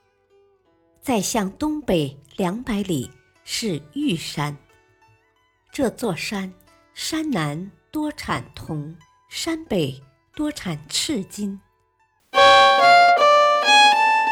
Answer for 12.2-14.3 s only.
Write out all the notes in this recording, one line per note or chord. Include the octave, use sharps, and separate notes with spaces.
C#5 G5
F5
D5
G#5
A5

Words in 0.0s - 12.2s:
再向东北两百里是玉山。这座山山南多产铜，山北多产赤金。